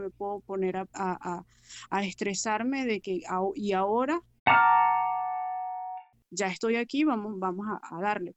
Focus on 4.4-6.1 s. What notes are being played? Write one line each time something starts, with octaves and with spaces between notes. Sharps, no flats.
F#5 A5 A#5 D6 F6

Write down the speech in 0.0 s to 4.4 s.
me puedo poner a, a, estresarme de que, y ahora